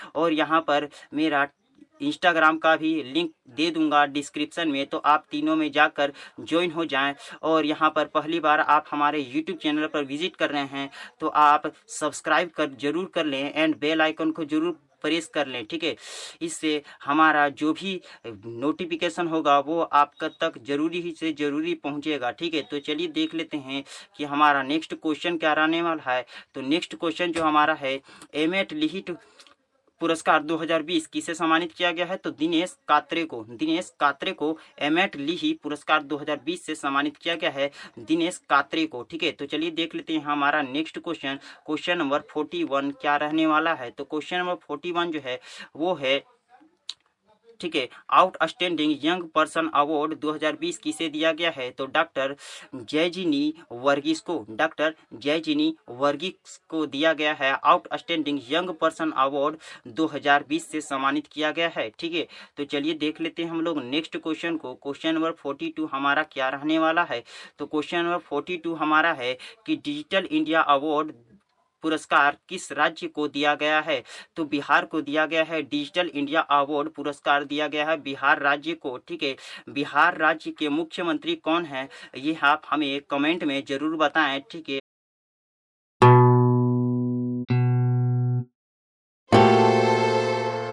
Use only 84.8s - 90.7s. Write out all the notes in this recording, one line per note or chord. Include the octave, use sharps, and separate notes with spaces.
B2
B2
A#2 A3 F#4 G4 A4 C5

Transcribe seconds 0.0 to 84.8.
और यहाँ पर मेरा इंस्टाग्राम का भी लिंक दे दूँगा डिस्क्रिप्शन में तो आप तीनों में जाकर ज्वाइन हो जाएँ। और यहाँ पर पहली बार आप हमारे यूट्यूब चैनल पर विज़िट कर रहे हैं तो आप सब्सक्राइब कर, ज़रूर कर लें एंड बेल आइकन को ज़रूर प्रेस कर लें, ठीक है? इससे हमारा जो भी नोटिफिकेशन होगा, वो आप तक ज़रूरी ही से ज़रूरी पहुंचेगा, ठीक है? तो चलिए देख लेते हैं कि हमारा नेक्स्ट क्वेश्चन क्या रहने वाला है। तो नेक्स्ट क्वेश्चन जो हमारा है एम लिहिट पुरस्कार 2020 किसे सम्मानित किया गया है? तो दिनेश कात्रे को। दिनेश कात्रे को एमेट लीही पुरस्कार 2020 से सम्मानित किया गया है दिनेश कात्रे को। ठीक है तो चलिए देख लेते हैं हमारा नेक्स्ट क्वेश्चन। क्वेश्चन नंबर 41 क्या रहने वाला है? तो क्वेश्चन नंबर 41 जो है, वो है ठीक है आउटस्टैंडिंग यंग पर्सन अवार्ड 2020 किसे दिया गया है? तो डॉक्टर जयजिनी वर्गीस को डॉक्टर जयजिनी वर्गीस को दिया गया है। आउटस्टैंडिंग यंग पर्सन अवार्ड 2020 से सम्मानित किया गया है, ठीक है? तो चलिए देख लेते हैं हम लोग नेक्स्ट क्वेश्चन को। क्वेश्चन नंबर 42 हमारा क्या रहने वाला है? तो क्वेश्चन नंबर 42 हमारा है कि डिजिटल इंडिया अवार्ड पुरस्कार किस राज्य को दिया गया है? तो बिहार को दिया गया है, डिजिटल इंडिया अवार्ड पुरस्कार दिया गया है बिहार राज्य को, ठीक है? बिहार राज्य के मुख्यमंत्री कौन है, ये आप हमें कमेंट में ज़रूर बताएँ, ठीक है?